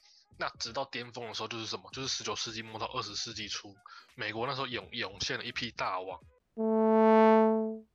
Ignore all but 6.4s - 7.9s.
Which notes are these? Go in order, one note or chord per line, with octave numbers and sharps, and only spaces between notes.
A3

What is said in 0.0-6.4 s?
那直到巅峰的时候就是什么？就是十九世纪末到二十世纪初，美国那时候涌涌现了一批大王，